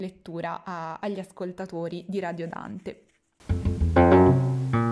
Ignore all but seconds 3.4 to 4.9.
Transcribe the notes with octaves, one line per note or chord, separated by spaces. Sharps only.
F2
F2
E2
F2
F#2
C3
A#2